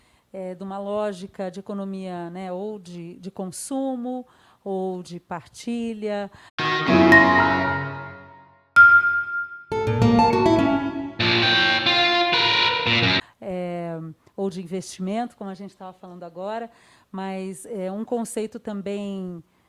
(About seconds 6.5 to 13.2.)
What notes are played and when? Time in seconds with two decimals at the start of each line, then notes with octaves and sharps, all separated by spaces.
6.59 D#3 F#4
6.88 F#2 C#3 B3 E4 F4 B4 E5
7.12 C6 A#6
7.38 A#5 F6
8.76 F6
9.72 A4
9.87 A#2
10.02 A#3
10.19 A5
10.33 F#4
10.46 E4
10.59 C#4
11.20 A#2 F3
11.42 C#5 G5
11.86 F4
12.33 A#4 B4
12.87 A#2
13.02 F#2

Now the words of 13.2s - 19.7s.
é, ou de investimento, como a gente estava falando agora, mas é um conceito também